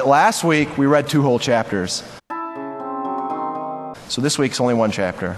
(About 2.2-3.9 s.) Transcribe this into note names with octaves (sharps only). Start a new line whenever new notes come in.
E4 A5
C#3
C4
F#3
C#6
D#3 C6
D#3